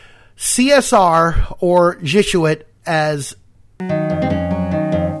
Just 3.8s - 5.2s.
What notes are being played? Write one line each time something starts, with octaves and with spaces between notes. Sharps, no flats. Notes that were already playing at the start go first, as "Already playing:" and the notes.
Already playing: F#3 F#4
D#3
F2
C4
F2 C#4
F#3
D#3
F2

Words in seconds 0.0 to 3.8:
CSR or Jieshuo as